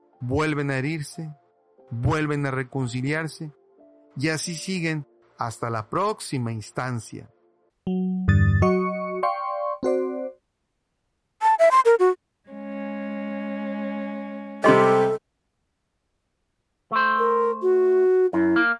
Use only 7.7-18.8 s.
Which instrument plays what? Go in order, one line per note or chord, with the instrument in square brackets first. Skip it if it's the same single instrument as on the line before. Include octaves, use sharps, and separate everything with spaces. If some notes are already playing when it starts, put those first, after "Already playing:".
[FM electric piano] F#3
E2 G2 D3 D#6 A6
F#3 F#4 D#5 C#6 C#7
D5 F5 G5 C6 C#6
C4 F#4 C5 D5
[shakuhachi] A5
E5
C6
A#4
F#4
[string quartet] G#3 C#4
[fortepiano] C3 G3 G4 [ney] A4 [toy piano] D#5 C6
[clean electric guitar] A3 C5
[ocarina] A#4
F#4
[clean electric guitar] F#2 [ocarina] E4
[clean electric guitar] A#3